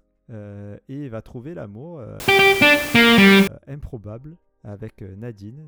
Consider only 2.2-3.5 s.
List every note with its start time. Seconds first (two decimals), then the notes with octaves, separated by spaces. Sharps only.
2.29 G4
2.39 G4
2.62 D4
2.95 A#3
3.18 G3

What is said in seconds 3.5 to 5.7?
improbable avec Nadine.